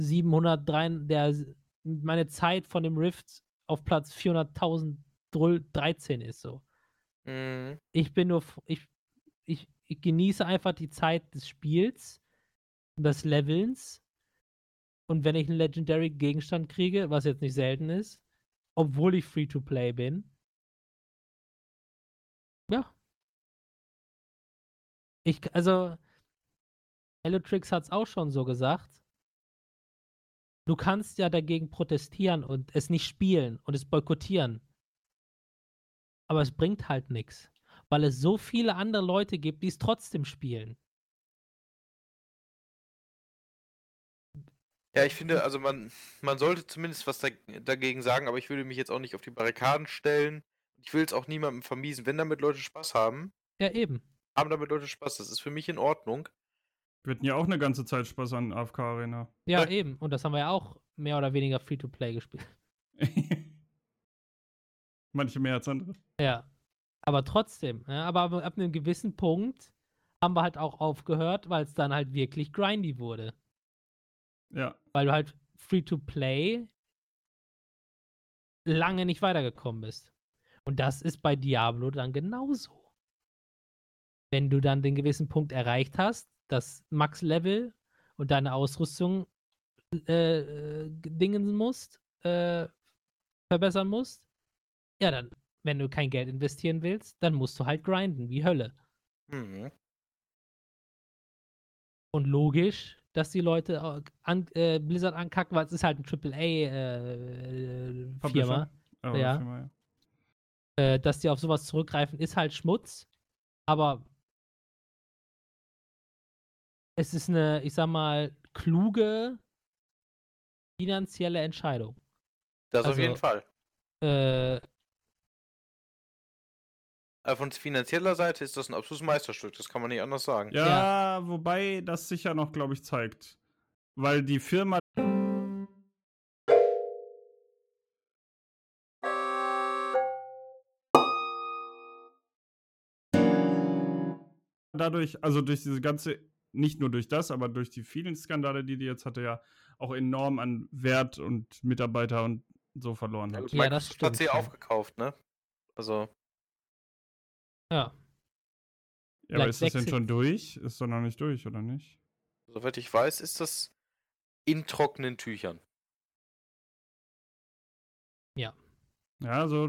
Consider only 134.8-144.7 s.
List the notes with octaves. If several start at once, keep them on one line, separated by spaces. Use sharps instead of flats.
G3 A3 C4
G#4 A#4 B4 D5 E5 F5
C4 G4 C#5 D5 F5
C5 G5
D#6
C#3 E3 F#3 A#3 C#4 D4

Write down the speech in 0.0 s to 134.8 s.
703, der meine Zeit von dem Rift auf Platz 400.013 ist so. Mhm. Ich bin nur, ich, ich, ich genieße einfach die Zeit des Spiels, des Levelns. Und wenn ich einen Legendary Gegenstand kriege, was jetzt nicht selten ist, obwohl ich Free-to-Play bin, ja. Ich, also, Hellotrix hat es auch schon so gesagt. Du kannst ja dagegen protestieren und es nicht spielen und es boykottieren. Aber es bringt halt nichts, weil es so viele andere Leute gibt, die es trotzdem spielen. Ja, ich finde, also man, man sollte zumindest was da, dagegen sagen, aber ich würde mich jetzt auch nicht auf die Barrikaden stellen. Ich will es auch niemandem vermiesen. Wenn damit Leute Spaß haben, Ja, eben. Haben damit Leute Spaß. Das ist für mich in Ordnung. Wir hatten ja auch eine ganze Zeit Spaß an AFK Arena. Ja, Ja. eben. Und das haben wir ja auch mehr oder weniger Free-to-Play gespielt. Manche mehr als andere. Ja. Aber trotzdem, ja, aber ab ab einem gewissen Punkt haben wir halt auch aufgehört, weil es dann halt wirklich grindy wurde. Ja. Weil du halt Free-to-Play lange nicht weitergekommen bist. Und das ist bei Diablo dann genauso. Wenn du dann den gewissen Punkt erreicht hast, das Max-Level und deine Ausrüstung äh, äh, dingen musst, äh, verbessern musst, ja, dann, wenn du kein Geld investieren willst, dann musst du halt grinden, wie Hölle. Mhm. Und logisch, dass die Leute an, äh, Blizzard ankacken, weil es ist halt ein AAA-Firma. Aber Ja. Firma, ja. äh, dass die auf sowas zurückgreifen, ist halt Schmutz. Aber es ist eine, ich sag mal, kluge finanzielle Entscheidung. Das auf Also- jeden Fall. Äh, Aber von finanzieller Seite ist das ein absolutes Meisterstück. Das kann man nicht anders sagen. Ja, wobei das sicher noch, glaube ich, zeigt. Weil die Firma